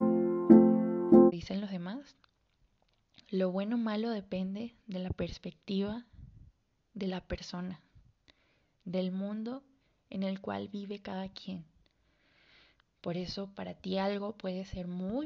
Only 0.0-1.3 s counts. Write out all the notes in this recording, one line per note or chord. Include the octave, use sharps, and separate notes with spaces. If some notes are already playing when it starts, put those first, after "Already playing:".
Already playing: F3 A3 C4 F4
F3 A3 C4 F4
F3 A3 C4 F4